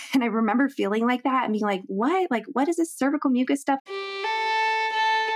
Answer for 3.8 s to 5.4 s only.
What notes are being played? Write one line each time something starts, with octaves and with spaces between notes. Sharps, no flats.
G4
A4
A4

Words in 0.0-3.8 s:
And I remember feeling like that and being like, what? Like, what is this cervical mucus stuff?